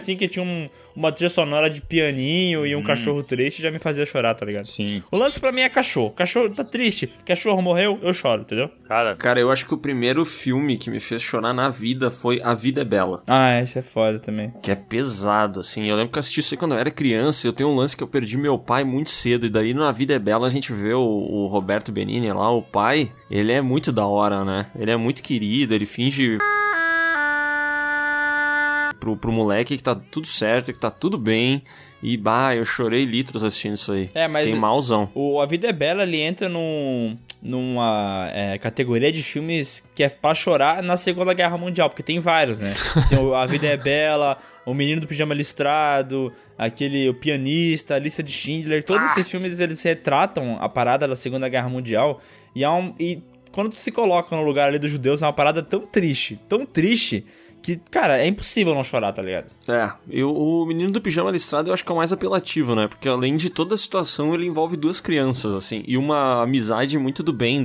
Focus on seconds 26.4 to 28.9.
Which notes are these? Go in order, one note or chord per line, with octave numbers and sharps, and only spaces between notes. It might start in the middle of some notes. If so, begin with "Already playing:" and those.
Already playing: G#4
E4
D4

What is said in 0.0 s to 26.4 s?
assim que tinha um- uma trilha sonora de pianinho e um cachorro triste já me fazia chorar, tá ligado? Sim. O lance pra mim é cachorro. Cachorro tá triste, cachorro morreu, eu choro, entendeu? Cara, Cara, eu acho que o primeiro filme que me fez chorar na vida foi A Vida é Bela. Ah, esse é foda também. Que é pesado, assim. Eu lembro que eu assisti isso aí quando eu era criança. e Eu tenho um lance que eu perdi meu pai muito cedo. E daí na Vida é Bela a gente vê o, o Roberto Benini lá, o pai. Ele é muito da hora, né? Ele é muito querido. Ele finge